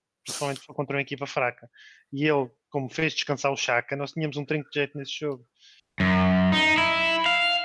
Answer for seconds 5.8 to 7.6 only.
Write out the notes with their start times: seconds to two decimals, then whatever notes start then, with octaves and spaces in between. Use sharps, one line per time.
6.00 F#2
6.52 D#4
6.78 E4
7.26 F5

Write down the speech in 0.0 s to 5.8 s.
principalmente contra uma equipa fraca. E ele, como fez descansar o Chaka, nós tínhamos um trinco de jeito nesse jogo.